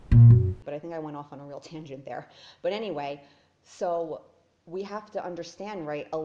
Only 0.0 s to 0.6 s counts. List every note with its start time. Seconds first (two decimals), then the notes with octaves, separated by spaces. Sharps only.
0.12 A#2
0.30 F#2